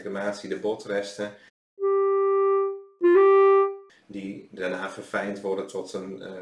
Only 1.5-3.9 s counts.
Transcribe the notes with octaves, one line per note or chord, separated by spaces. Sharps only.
G4
F4
G4